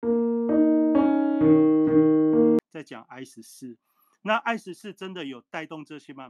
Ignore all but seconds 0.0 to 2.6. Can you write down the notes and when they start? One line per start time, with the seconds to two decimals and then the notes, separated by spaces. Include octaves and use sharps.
0.03 A#3
0.49 D#4
0.95 C#4
1.41 D#3
1.87 D#3
2.33 A#3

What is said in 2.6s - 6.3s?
在讲 I 十四。那 I 十四真的有带动这些吗？